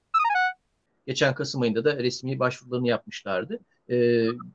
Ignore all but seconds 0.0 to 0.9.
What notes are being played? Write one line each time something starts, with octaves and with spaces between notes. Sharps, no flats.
E6
D#6
A#5
G#5
F#5